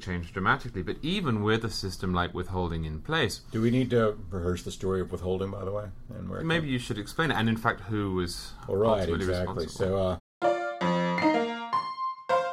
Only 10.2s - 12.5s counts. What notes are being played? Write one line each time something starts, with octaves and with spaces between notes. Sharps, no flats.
F4 D5
F2
D#4 C7
A#3
C6
C5 F5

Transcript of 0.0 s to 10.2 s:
change dramatically. But even with a system like withholding in place, Do we need to rehearse the story of withholding, by the way, and where maybe you should explain it. And in fact, who was All right, exactly. So uh,